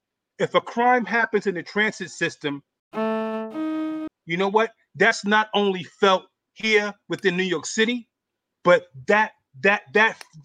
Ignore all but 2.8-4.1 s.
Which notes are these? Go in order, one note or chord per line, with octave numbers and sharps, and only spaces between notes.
A3
D#4